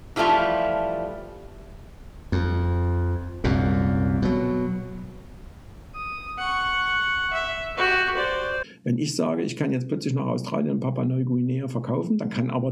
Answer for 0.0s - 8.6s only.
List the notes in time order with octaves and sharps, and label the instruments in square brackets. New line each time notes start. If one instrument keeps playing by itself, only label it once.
[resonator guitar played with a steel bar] E3 F3 G3 A3 F4
[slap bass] F2
C2 F#2 A#2
B2 F#3
[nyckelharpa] D#6
F#5 C#6
E5
F#4 G4
C5 D5